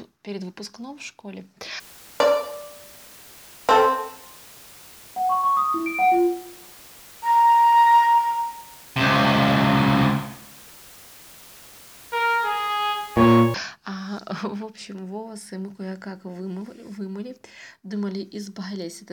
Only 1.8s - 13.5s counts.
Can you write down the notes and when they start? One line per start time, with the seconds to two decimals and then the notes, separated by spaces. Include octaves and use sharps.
2.20 D5
3.69 C4 A4
5.16 F#5
5.29 C#6
5.43 C#6
5.57 D#6
5.74 E4
5.86 D7
5.99 F#5
6.12 F4
7.23 A#5
8.96 C#2 C3
12.12 A#4
12.44 G#4
13.17 A#2 C#5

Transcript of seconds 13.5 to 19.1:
А, в общем, волосы мы кое-как вымыли, вымыли. Думали, избавились от